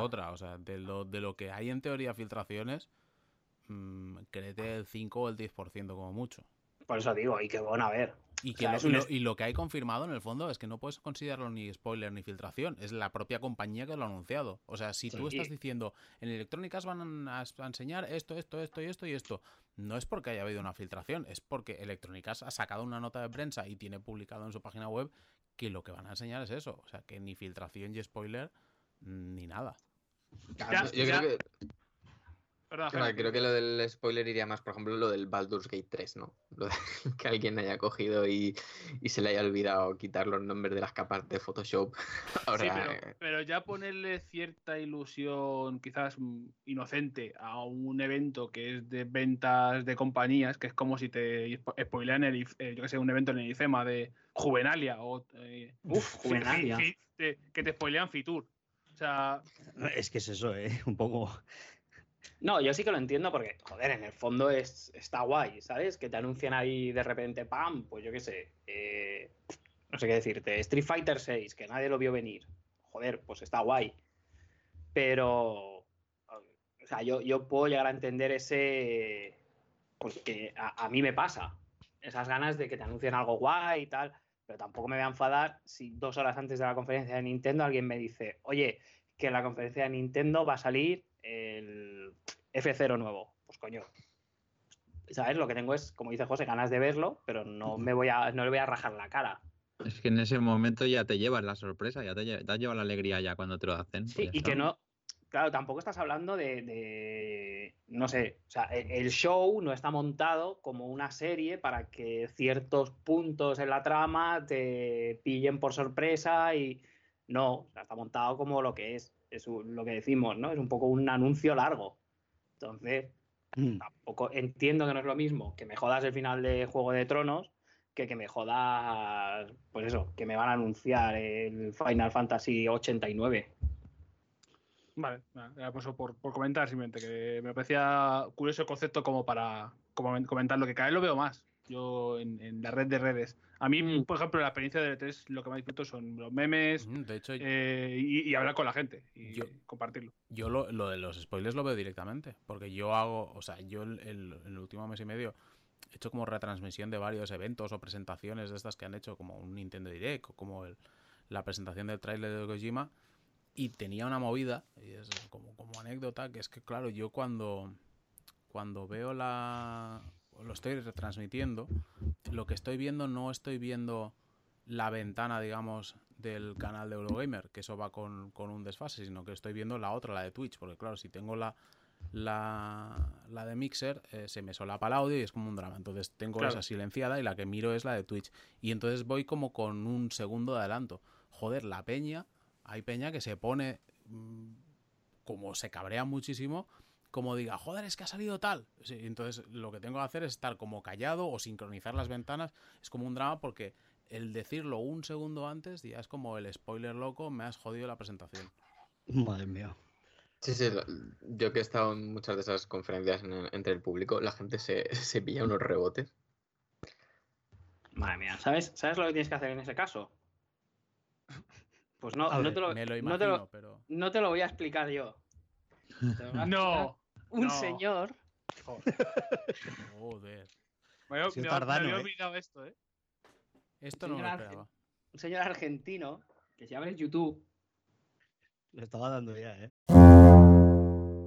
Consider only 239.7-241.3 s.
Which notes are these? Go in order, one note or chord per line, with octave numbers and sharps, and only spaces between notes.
F2